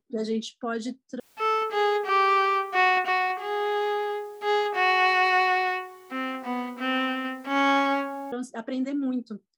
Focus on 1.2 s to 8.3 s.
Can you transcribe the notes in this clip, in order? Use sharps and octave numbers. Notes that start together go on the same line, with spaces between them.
A4
G#4
G4
F#4
F#4
G#4
G#4
F#4
C4
B3
C4
C#4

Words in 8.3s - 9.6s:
aprender muito